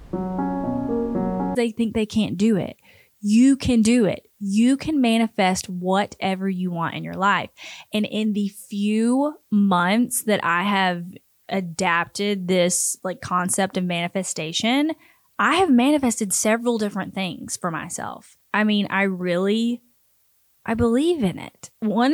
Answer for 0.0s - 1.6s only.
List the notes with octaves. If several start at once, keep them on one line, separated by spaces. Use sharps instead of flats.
F#3
C#4
B2
A#3
F#3
C#4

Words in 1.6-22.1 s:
they think they can't do it. You can do it. You can manifest whatever you want in your life. And in the few months that i have adapted this like concept of manifestation i have manifested several different things for myself. I mean i really I believe in it. One